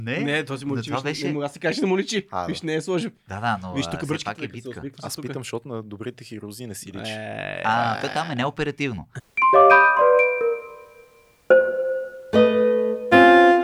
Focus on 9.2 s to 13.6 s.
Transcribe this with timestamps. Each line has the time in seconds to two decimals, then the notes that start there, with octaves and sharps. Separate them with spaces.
9.37 C6 D7
9.53 G4 C#5 D#5 F5 D6
9.70 B5 D#6 G6 D7 D#7
9.97 B4 D5 C6
10.19 D7
10.41 A#4
11.50 C5
12.33 A3 B4 D#5
13.12 C4 C#4 F4 G4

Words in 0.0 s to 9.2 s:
Не, Не, този му личи. беше- не мога да си кажеш да му личи. А, да. Виж, не е сложил. Да, да, но Виж, тук все бръчките пак е се битка. Аз питам, защото на добрите хирузи не си личи. А, то там е неоперативно.